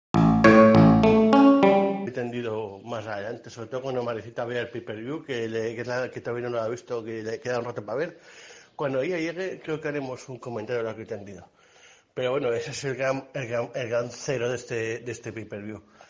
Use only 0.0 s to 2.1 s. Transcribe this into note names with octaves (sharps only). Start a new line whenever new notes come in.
A1
A2 C#5
A1
A3
C#4
G3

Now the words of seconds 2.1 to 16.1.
y tendido más adelante, sobre todo cuando Marecita vea el pay-per-view, que, que, que todavía no lo ha visto, que le queda un rato para ver. Cuando ella llegue, creo que haremos un comentario largo y tendido. Pero bueno, ese es el gran, el gran, el gran cero de este, de este pay-per-view.